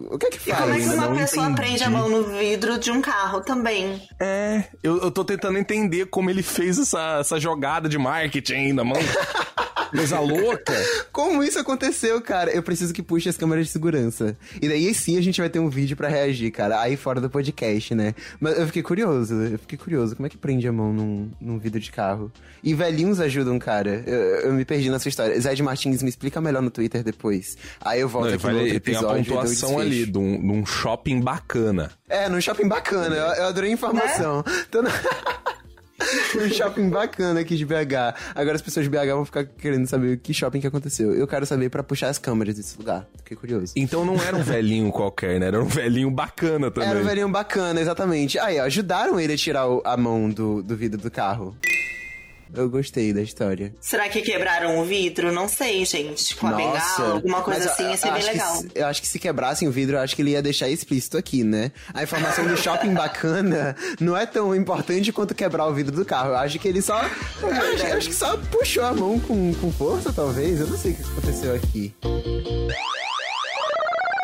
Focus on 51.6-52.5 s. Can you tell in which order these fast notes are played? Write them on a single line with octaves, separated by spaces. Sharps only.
B6 D#7 C7 E7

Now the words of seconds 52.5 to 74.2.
Eu gostei da história. Será que quebraram o vidro? Não sei, gente. Com a Nossa, bengala, alguma coisa assim, ia ser bem legal. Se, eu acho que se quebrassem o vidro, eu acho que ele ia deixar explícito aqui, né? A informação do shopping bacana não é tão importante quanto quebrar o vidro do carro. Eu acho que ele só acho, acho, que só puxou a mão com, com força, talvez. Eu não sei o que aconteceu aqui.